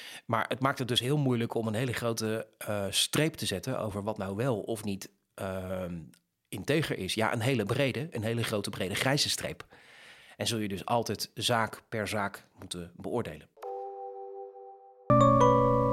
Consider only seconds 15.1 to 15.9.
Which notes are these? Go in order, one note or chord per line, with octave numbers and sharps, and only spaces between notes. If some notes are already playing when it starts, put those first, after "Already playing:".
Already playing: B2 A3 C#4 D5 D6
C#5 C#6
B4 B5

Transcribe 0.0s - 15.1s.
Maar het maakt het dus heel moeilijk om een hele grote streep te zetten over wat nou wel of niet ehm, integer is. Ja, een hele brede, een hele grote brede grijze streep. En zul je dus altijd zaak per zaak moeten beoordelen.